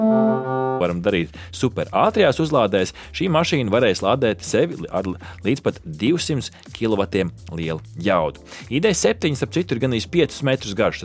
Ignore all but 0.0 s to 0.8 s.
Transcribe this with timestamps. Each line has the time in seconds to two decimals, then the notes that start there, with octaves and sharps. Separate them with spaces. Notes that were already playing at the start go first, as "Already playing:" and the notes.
Already playing: A3
0.09 C3
0.25 C3
0.42 C3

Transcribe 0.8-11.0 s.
varam darīt super ātrajās uzlādēs, šī mašīna varēs lādēt sevi ar līdz pat 200 kW lielu jaudu. ID7, ap citu, ir gandrīz 5 metrus garš.